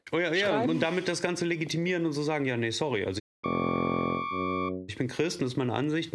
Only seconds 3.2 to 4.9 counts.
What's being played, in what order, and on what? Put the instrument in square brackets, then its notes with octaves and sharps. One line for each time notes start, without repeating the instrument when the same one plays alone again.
[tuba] F1 [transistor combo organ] C#6 D6
[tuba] F#2